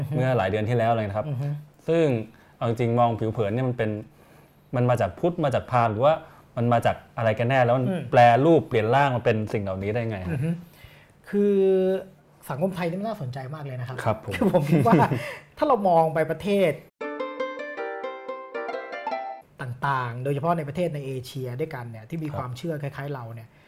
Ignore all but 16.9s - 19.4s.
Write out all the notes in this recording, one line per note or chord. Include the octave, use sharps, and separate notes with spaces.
D4 F4 A4 D5
C5
C5
D5
E4 G4 A#4 D5
C5
C5
E4 G4 A#4 D5
F5
C5 E5
D5 F5
A5
E5 G5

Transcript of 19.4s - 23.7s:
ต่างๆ โดยเฉพาะในประเทศในเอเชียด้วยกันเนี่ยที่มีความเชื่อคล้ายๆเราเนี่ย